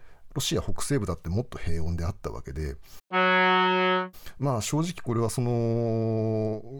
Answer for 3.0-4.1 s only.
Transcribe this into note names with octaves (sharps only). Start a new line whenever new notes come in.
F#3